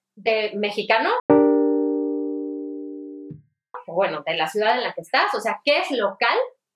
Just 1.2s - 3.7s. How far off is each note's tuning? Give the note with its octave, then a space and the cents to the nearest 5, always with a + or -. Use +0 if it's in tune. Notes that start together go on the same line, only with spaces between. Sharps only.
D4 +0 G4 +0 A#4 +0